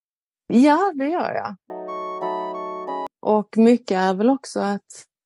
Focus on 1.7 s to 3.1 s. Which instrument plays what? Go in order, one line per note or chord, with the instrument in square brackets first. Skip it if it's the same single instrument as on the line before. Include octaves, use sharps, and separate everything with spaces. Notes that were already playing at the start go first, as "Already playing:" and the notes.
Already playing: [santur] F#3 A3 D#4 A4
[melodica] C#6
[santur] F#3 A3 D#4 A4 [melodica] B5
[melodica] C#6
[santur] C#4 G#4 D#5 [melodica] B5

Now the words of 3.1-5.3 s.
Och mycket är väl också att